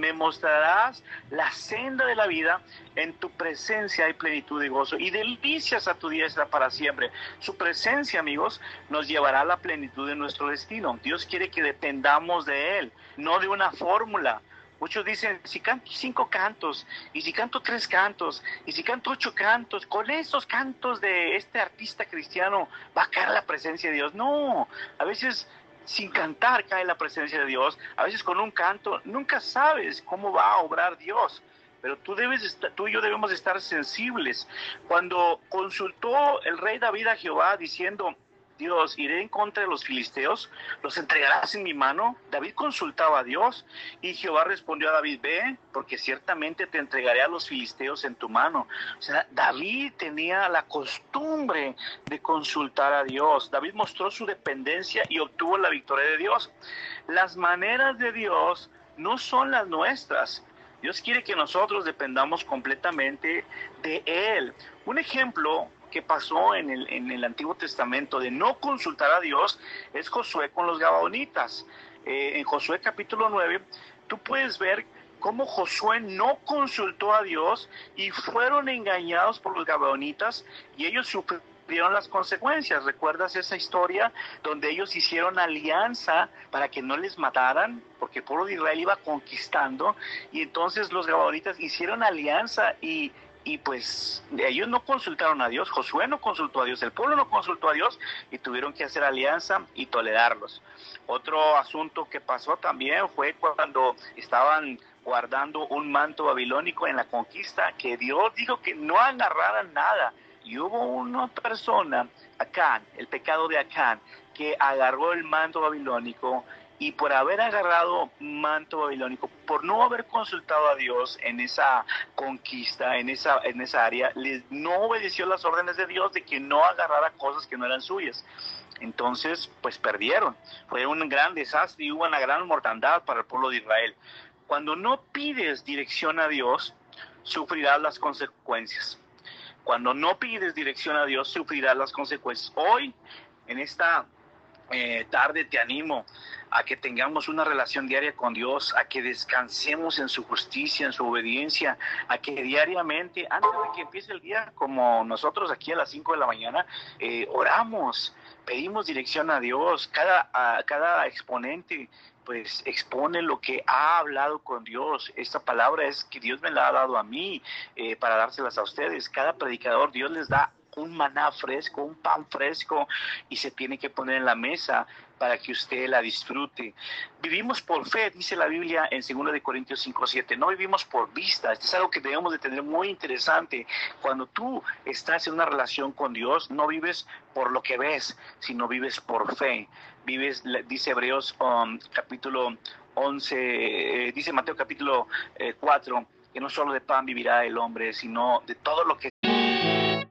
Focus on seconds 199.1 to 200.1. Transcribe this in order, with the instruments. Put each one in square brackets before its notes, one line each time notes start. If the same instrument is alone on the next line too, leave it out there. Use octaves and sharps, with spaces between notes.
[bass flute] G#3 [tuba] A#3 [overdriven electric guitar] F#4 G4 [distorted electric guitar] C#5
[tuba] A2 [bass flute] E3